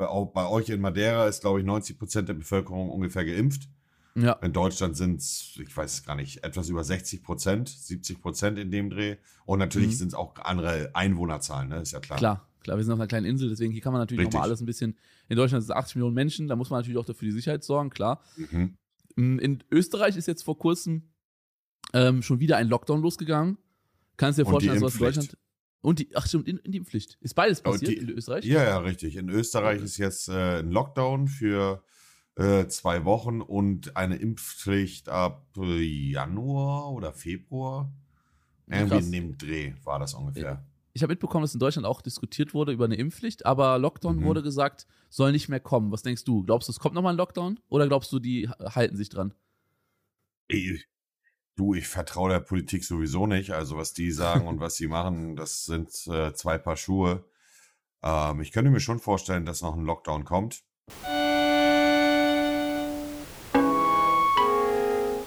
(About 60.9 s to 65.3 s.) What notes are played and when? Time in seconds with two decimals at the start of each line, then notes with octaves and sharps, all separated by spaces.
61.06 D4 F#5
63.55 G#2 E3 C#4 B4 C#6
64.37 A#3 C4 G#4 B5